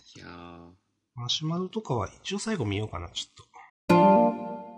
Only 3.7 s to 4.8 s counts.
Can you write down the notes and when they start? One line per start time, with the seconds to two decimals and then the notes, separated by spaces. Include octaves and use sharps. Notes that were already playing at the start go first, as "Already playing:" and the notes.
3.89 F3 D4 F4
4.02 G3
4.16 A#3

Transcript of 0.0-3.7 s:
いやー。マシュマロとかは一応最後見ようかな、ちょっと。